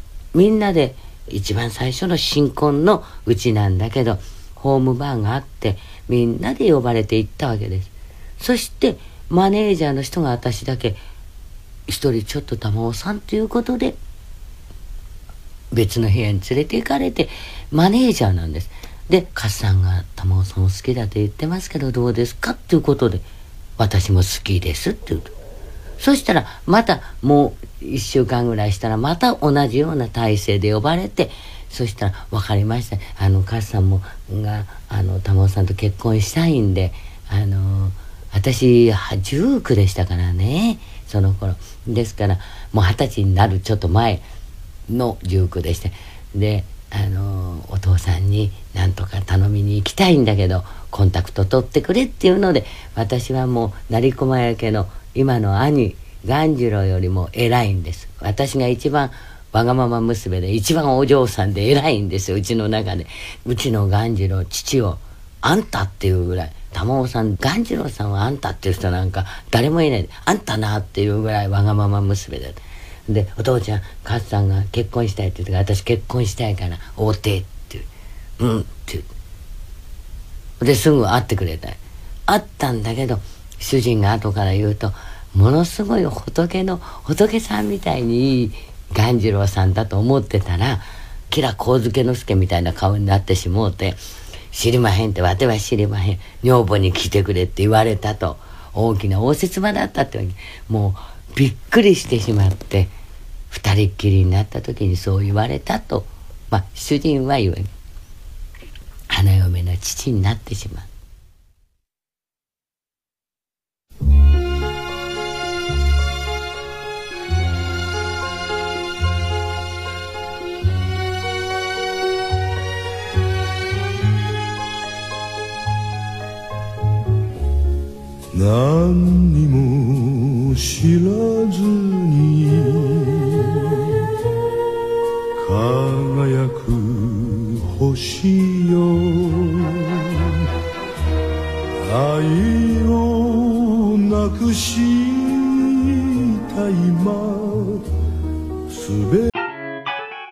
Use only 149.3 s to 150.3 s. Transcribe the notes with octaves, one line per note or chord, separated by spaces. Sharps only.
F4 G4 A5 A#5 F6
C#3 E4
C#5 F#5 G#5 B5 D6
A4
F#4 G5 G#5